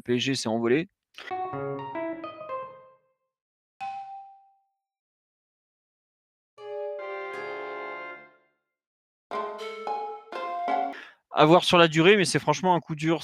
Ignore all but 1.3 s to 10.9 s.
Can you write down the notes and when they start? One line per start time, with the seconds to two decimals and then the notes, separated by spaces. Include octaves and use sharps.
1.31 F#4
1.53 C#3
1.79 A#5
1.95 E4
2.24 D#5
2.49 C5
3.81 G5
6.58 G#4 D5
6.99 F4 G4 C5
7.33 D2 G#4 G5
9.31 F3 G#3 A3
9.59 A4
9.87 G#5
10.32 F4 C5 F5
10.68 C#4 E5 F#5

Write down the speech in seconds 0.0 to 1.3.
PSG s'est envolé.